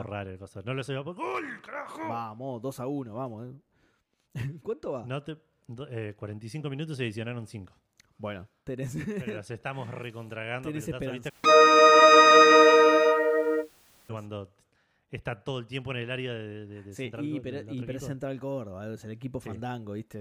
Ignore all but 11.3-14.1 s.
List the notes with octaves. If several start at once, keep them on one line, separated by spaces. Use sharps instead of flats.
D#4 A#4 D#5 D#6